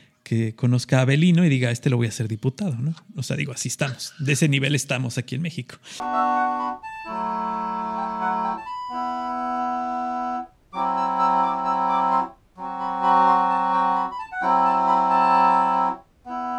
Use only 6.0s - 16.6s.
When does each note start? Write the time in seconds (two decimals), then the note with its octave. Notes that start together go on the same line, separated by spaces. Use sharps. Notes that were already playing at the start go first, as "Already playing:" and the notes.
Already playing: B3 D4 F#4
6.13 E5
6.36 F#5
6.59 B5
6.83 A5
7.05 F#3 A3 E4
7.97 G5
8.21 F#5
8.44 G5
8.57 A5
8.66 B5
8.90 B3 E4
10.73 F#3 C4 E4 D6
10.97 E6
11.19 E6
11.43 D6
11.65 E6
11.89 D6
12.11 C6
12.57 F#3 C4 F#4
12.80 B5
13.03 B5
13.27 C6
13.50 A5
13.73 G5
13.95 B5
14.11 B5
14.19 A5
14.32 F#5
14.42 F#3 C4 E4 G5
14.65 A5
14.87 B5
15.10 A5
16.26 B3 E4